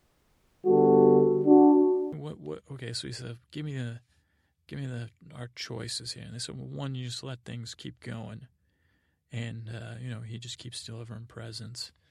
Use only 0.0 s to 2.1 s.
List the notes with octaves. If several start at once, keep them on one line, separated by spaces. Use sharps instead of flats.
D3 G3 B3 F#4 A4
D4 F#4